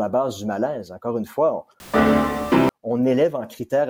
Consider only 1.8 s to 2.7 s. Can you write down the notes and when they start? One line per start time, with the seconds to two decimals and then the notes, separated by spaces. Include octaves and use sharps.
1.94 D2 D3 A3 C4 D5
2.52 C3 E3 G3 C4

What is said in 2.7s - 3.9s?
on, élève en critère